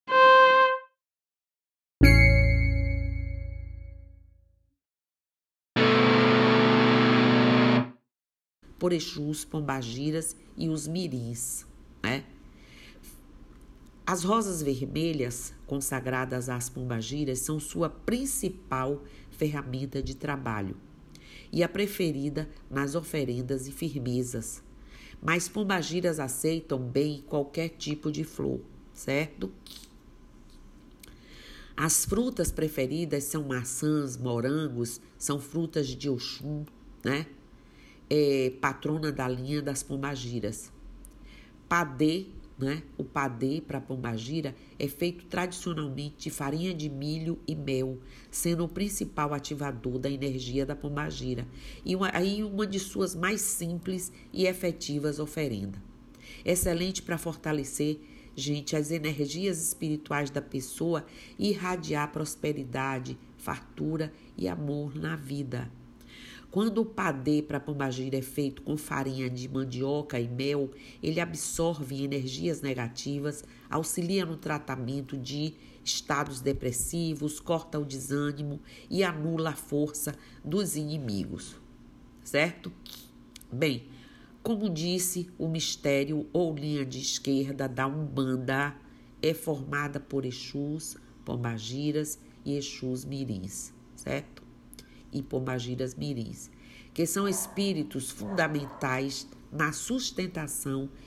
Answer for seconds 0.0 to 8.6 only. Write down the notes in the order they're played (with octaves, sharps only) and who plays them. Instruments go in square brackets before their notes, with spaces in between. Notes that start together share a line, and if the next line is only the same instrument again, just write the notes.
[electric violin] C5
[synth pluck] A1 E2 C#4 C7 C#7
[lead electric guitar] B2 A3